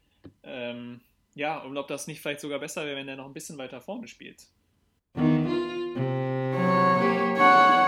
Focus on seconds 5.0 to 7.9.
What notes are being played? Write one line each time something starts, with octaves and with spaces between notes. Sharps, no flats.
E2 D#3
F4
C3
F#3 C#5
A#3 G4
D4 C#5 F#5